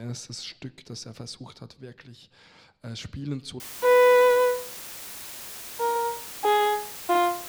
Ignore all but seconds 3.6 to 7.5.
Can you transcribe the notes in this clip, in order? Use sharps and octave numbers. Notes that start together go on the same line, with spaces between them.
B4
A#4
G#4
F4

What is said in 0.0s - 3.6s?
erstes Stück, das er versucht hat, wirklich äh, spielen zu